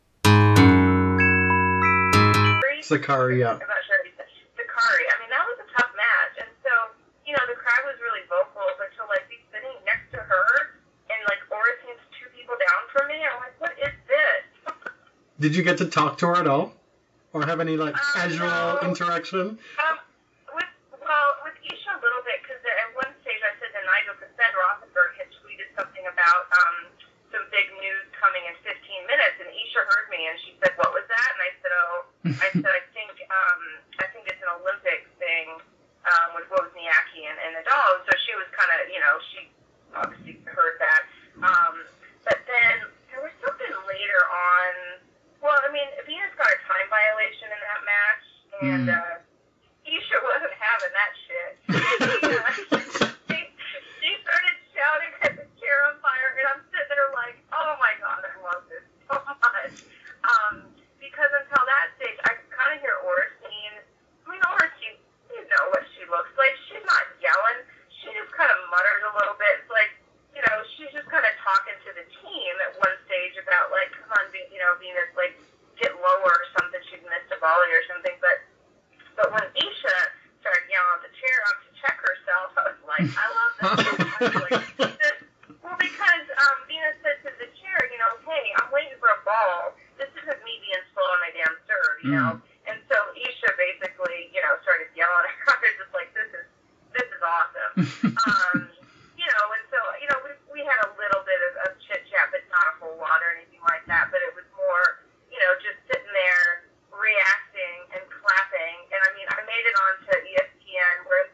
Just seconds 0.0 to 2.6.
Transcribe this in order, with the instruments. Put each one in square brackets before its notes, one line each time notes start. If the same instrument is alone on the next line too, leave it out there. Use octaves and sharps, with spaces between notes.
[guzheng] G#2 [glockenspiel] B5
[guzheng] F#2 [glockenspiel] F#6 C#7
[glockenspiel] E6
G#6 C#7 E7
B5
E6 B6 D7
[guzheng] G#2 [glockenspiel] E6
[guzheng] G#2
[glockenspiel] D7 F#7